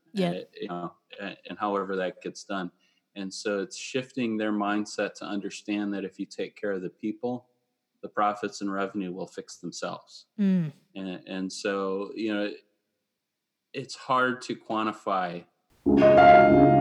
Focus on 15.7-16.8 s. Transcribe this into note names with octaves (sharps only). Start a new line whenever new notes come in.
C#2 C#3 G#3
D#5
F5
F5
C#2 C#3 G#3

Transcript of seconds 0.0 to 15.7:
Yeah. uh, you know, and, and however that gets done. And so it's shifting their mindset to understand that if you take care of the people, the profits and revenue will fix themselves. Mm, And, and so, you know, it's hard to quantify